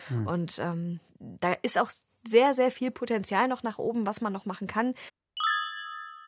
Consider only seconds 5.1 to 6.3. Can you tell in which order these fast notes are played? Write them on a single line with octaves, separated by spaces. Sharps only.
F#7 D#6 E6 A6 G#6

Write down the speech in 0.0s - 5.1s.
Hm. Und ähm, da ist auch sehr, sehr viel Potenzial noch nach oben, was man noch machen kann.